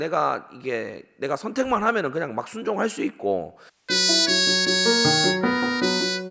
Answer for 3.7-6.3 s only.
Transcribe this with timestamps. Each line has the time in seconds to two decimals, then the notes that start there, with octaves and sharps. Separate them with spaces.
3.89 F#3 B4
4.09 E4
4.27 F#3 C#5
4.47 F#3
4.66 F#3 C#5
4.85 A#3
5.05 D#3
5.24 F#3
5.43 B3 A#4
5.62 B3
5.81 F#3 B4
6.01 F#3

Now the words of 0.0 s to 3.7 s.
내가 이게 내가 선택만 하면은 그냥 막 순종할 수 있고,